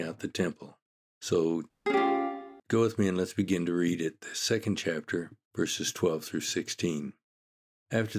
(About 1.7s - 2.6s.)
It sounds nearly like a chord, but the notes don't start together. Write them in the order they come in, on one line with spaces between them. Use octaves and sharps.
G#4 C#4 G4 F4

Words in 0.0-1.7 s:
out the temple. So